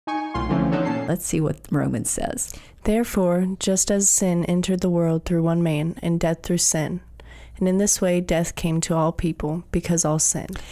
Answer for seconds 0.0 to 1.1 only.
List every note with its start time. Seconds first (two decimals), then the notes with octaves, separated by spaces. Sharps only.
0.07 D#4 G#5 C#6
0.34 B1 A2 F4 C6
0.49 D3 E3 F3 A3 C4 C#4
0.71 B3 D4 D#4 A4 C#5
0.85 A#2 C#4 A5 C7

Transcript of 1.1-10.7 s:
Let's see what Romans says. Therefore, just as sin entered the world through one man, and death through sin, and in this way, death came to all people because all sinned.